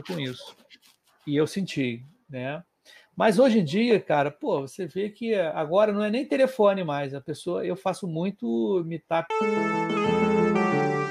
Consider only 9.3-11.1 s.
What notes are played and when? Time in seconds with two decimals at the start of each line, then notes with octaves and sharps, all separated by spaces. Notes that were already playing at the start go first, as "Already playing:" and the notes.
Already playing: A4
9.41 G#3
9.56 E3
9.73 E3
9.89 G#3 A4
9.97 G#4
10.04 F2 A4
10.22 G#3
10.39 F3
10.54 F#3 G4
10.72 D3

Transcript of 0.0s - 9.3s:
com isso. E eu senti, né? Mas hoje em dia, cara, pô, você vê que agora não é nem telefone mais. A pessoa, eu faço muito meetup